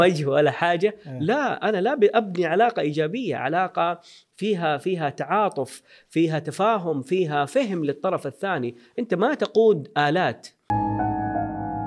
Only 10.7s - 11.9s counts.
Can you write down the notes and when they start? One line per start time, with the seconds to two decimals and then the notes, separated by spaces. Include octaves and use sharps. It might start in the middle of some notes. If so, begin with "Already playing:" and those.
Already playing: A1 G#2 G#5 A5
10.99 F#5
11.35 F5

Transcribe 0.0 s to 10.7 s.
وجه ولا حاجة. آه. لا أنا لا أبني علاقة إيجابية علاقة فيها فيها تعاطف فيها تفاهم فيها فهم للطرف الثاني. أنت ما تقود آلات